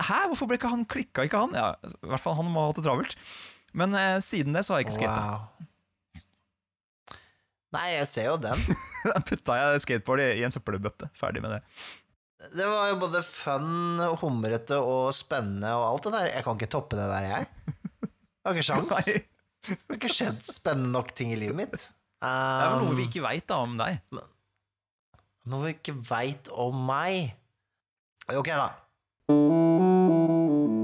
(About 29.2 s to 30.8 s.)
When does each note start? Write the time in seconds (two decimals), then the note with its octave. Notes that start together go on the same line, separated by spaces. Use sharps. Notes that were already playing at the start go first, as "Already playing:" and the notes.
29.29 D3
29.49 E3
29.79 F#3
30.08 E3
30.28 E3
30.47 D3
30.67 A2